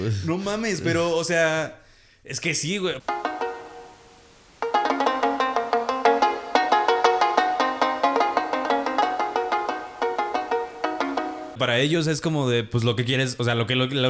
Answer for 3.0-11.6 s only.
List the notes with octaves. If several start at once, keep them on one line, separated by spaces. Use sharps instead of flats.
F4 G#4
D#4 F#4
F#4 A#4
A#4
F4 G#4
D#4
C#4 F4
C#4
C4 D#4
A#3 C#4
C4
A#3
A#3
C4
A#3 C#4
F4 G#4
D#4 F#4
F4 G#4
F#4 A#4
F#4 A#4
F4 G#4
D#4 F#4
C4 D#4
C4 D#4
C#4 F4
A#4
F4 G#4
D#4 F#4
C4 D#4
D#4
A#3 C#4
C4 D#4
G#4
D#4 F#4
F4 G#4
F#4 A#4
F4 G#4
D#4 F#4
F#4 A#4
F4 G#4
D#4 F#4
F#4 A#4
D#4 F#4
C#4 F4
D#4 F#4